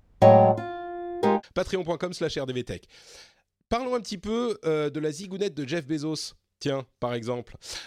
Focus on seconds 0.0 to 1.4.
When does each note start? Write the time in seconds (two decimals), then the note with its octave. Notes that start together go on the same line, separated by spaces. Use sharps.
0.22 A2 F#3 G#3 C#5 D#5 G5
0.57 F4
1.23 G#3 D#4 F4 G4 A#4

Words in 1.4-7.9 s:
Patreon.com/rdvtech. Parlons un petit peu de la zigounette de Jeff Bezos. Tiens, par exemple,